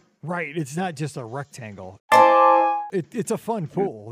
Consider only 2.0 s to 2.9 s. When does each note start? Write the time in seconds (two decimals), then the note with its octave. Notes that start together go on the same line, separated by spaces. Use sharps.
2.12 E4 C5 D#5 G#5 A5 C6 D6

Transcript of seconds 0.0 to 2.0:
Right. It's not just a rectangle.